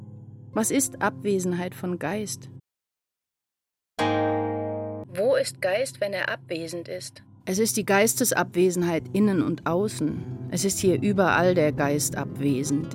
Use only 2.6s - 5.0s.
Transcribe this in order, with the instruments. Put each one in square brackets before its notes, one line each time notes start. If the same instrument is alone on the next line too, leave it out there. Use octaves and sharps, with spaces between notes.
[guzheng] G#2 G#3 A#3 D#4 G5 G#5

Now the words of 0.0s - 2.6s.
Was ist Abwesenheit von Geist?